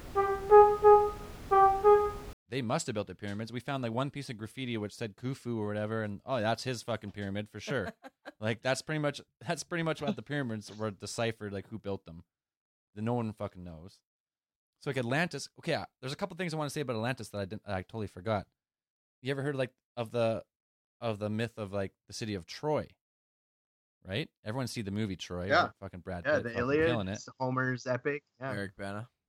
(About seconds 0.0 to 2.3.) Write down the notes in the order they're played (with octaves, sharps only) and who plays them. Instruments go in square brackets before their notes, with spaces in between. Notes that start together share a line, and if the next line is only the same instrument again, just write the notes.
[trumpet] G4
G#4
G#4
G4
G#4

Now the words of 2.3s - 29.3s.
They must have built the pyramids. We found like one piece of graffiti which said Khufu or whatever, and oh, that's his fucking pyramid for sure. like that's pretty much that's pretty much what the pyramids were deciphered, like who built them. That no one fucking knows. So like Atlantis. Okay, there's a couple things I want to say about Atlantis that I didn't. I totally forgot. You ever heard like of the of the myth of like the city of Troy? Right? Everyone see the movie Troy. Yeah. Fucking Brad yeah Pitt the fucking iliad it. homer's epic yeah Eric Bana.